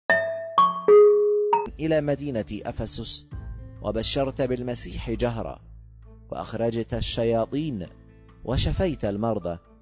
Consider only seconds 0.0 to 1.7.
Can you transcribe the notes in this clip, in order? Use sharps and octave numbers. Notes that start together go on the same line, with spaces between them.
E5
C#6
G#4
A#5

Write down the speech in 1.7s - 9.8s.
إلى مدينة أفسس وبشرت بالمسيح جهرا وأخرجت الشياطين وشفيت المرضى